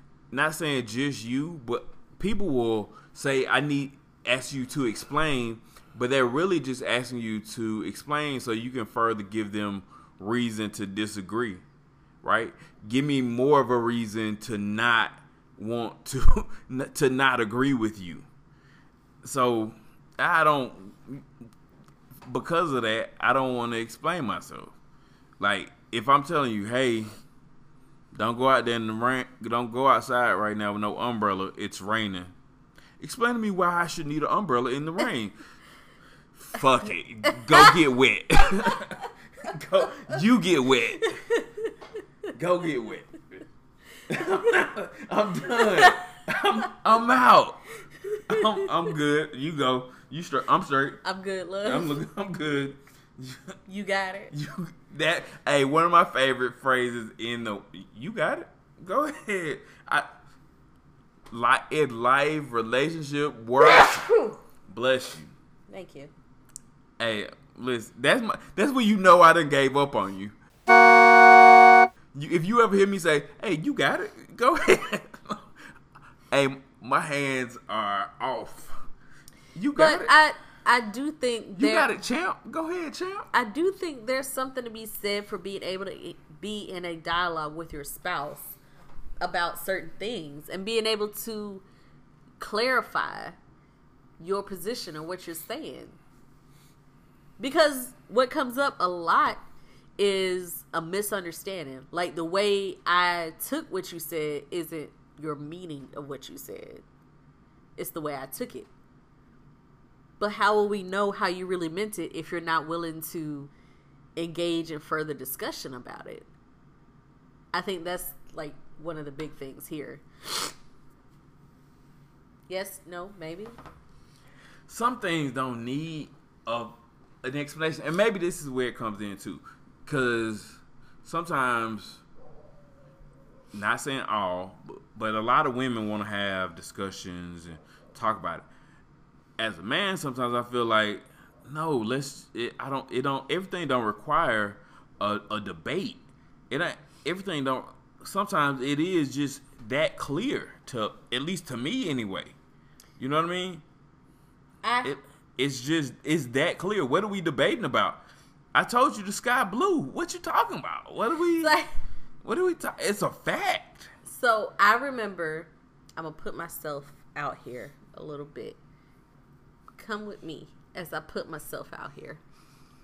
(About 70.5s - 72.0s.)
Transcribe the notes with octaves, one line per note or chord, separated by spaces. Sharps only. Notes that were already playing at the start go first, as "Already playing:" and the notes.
A#3 F#4 F#5